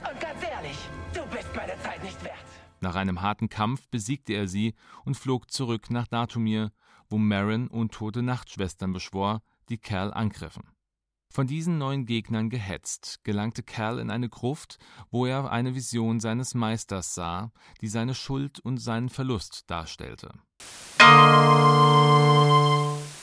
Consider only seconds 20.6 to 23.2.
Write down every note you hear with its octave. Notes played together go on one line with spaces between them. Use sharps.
D3 A#3 D#5 C6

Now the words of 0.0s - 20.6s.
Und ganz ehrlich, du bist meine Zeit nicht wert. Nach einem harten Kampf besiegte er sie und flog zurück nach Datumir, wo Marin untote Nachtschwestern beschwor, die Cal angriffen. Von diesen neuen Gegnern gehetzt, gelangte Cal in eine Gruft, wo er eine Vision seines Meisters sah, die seine Schuld und seinen Verlust darstellte.